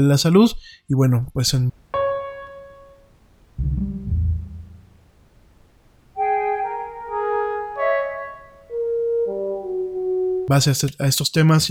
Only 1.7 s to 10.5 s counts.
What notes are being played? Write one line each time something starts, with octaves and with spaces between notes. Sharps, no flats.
C#5
C2 D3
F#3 G3
A1 E2
G#4 G5
A#4
G#4
C#5 D#5 E5
A#4
G3
F#4
F#4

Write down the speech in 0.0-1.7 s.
de la Salud. Y bueno, pues en